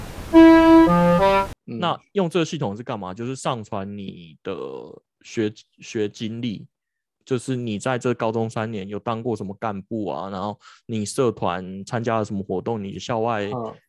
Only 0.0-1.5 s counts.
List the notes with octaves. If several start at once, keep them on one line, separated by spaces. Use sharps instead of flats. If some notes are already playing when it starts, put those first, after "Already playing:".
E4
F3
G3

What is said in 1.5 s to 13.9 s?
嗯。那用这个系统是干嘛？就是上传你的学学经历，就是你在这高中三年有当过什么干部啊，然后你社团参加了什么活动，你校外嗯。